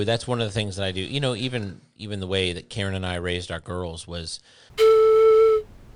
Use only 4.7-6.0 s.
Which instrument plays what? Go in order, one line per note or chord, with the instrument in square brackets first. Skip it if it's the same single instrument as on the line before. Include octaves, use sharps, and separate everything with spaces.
[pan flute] A4